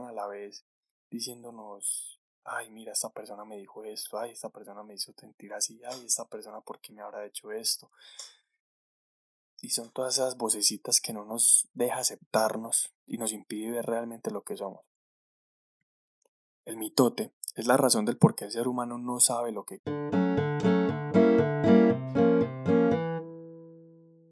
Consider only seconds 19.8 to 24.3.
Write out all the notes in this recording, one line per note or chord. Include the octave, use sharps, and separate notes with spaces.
D3
F#3 A3 C#4
D3
F#3 A3 C#4
D3
G3 A#3 C#4 E4
D3
G3 A#3 C#4 E4
C3
F3 A#3 C#4
C3
F3 A#3 C#4
E3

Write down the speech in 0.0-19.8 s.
a la vez diciéndonos, ay, mira, esta persona me dijo esto, ay, esta persona me hizo sentir así, ay, esta persona, ¿por qué me habrá hecho esto? Y son todas esas vocecitas que no nos deja aceptarnos y nos impide ver realmente lo que somos. El mitote es la razón del por qué el ser humano no sabe lo que